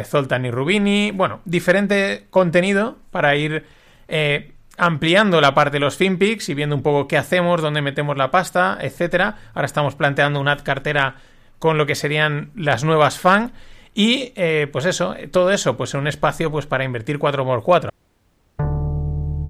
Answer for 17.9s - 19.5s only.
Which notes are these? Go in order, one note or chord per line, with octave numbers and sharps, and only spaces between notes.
D#1 D3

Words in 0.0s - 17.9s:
Zoltan y Rubini. Bueno, diferente contenido para ir eh, ampliando la parte de los FinPix y viendo un poco qué hacemos, dónde metemos la pasta, etcétera. Ahora estamos planteando una cartera con lo que serían las nuevas FAN. Y eh, pues eso, todo eso, pues en un espacio pues para invertir 4x4.